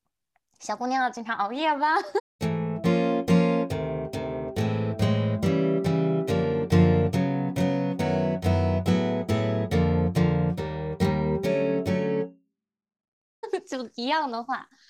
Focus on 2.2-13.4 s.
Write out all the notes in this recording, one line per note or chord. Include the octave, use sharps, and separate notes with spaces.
G#2 E3 A3
F3 A#3 C#4 F4
F3 A#3 C#4 F4
D2 C3 D#3
D2 C3 D#3
A2 E3 G#3 C4
A2 E3 G#3 C4
C#3 E3 G3
C#3 E3 G3
F#2 D3 F3 A#3 D4
F#2 D3 F3 A#3 D4
C#3 F#3 B3
C#3 F#3 B3
F#2 D#3 F#3 B3 E4
F#2 D#3 F#3 B3 E4
A2 F#3 B3 E4 G#4
A2 F#3 B3 E4 G#4
F2 D3 F3 A#3
F2 D3 F3 A#3
D#2 D#3 G3 A#3
D#2 D#3 G3 A#3
D3 F#3 A3 C#4
D3 F#3 A3 C#4